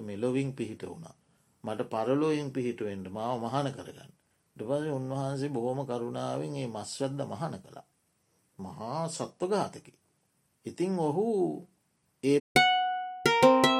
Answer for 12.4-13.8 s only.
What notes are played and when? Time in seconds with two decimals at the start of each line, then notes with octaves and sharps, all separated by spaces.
12.56 F#5
13.26 A#4
13.43 C4
13.64 E5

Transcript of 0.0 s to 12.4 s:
මෙලොවින් පිහිට වුණා. මට පරලෝයින් පිහිටුවෙන්ට මාව මහන කරගන්න. ටපස උන්වහන්සේ බොහොම කරුණාවෙන් ඒ මස්වද්ද මහන කළා. මහා සත්වඝාතකි. ඉතිං ඔහු ඒ